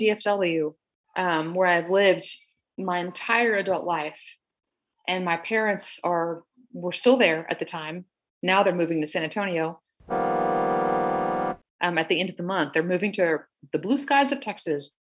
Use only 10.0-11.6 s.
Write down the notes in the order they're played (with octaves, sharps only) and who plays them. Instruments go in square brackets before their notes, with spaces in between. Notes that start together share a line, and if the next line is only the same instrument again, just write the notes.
[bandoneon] D#3 F3 G3 A#3 B3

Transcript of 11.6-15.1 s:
Um, at the end of the month, they're moving to the blue skies of Texas.